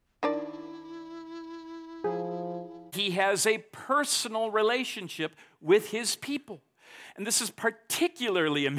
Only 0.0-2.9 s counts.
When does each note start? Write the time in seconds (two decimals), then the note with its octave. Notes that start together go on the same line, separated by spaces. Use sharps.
0.23 D#3 D4 E4 D5
2.04 F3 G#4